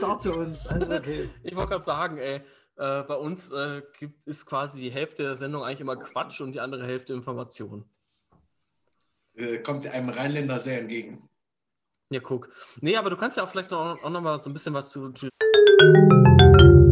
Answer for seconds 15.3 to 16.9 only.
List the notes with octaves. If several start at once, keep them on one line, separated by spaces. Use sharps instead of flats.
A4
G#4
G4
D#3 F#4
G3
C3
F2
D2 G4
C#3 F4